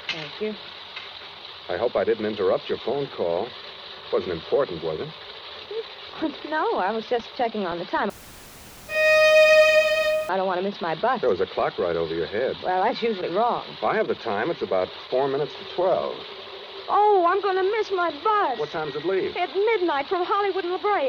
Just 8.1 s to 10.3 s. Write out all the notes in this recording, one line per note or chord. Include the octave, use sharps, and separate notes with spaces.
D#5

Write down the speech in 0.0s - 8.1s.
Thank you. I hope I didn't interrupt your phone call. It wasn't important, was it? No, I was just checking on the time.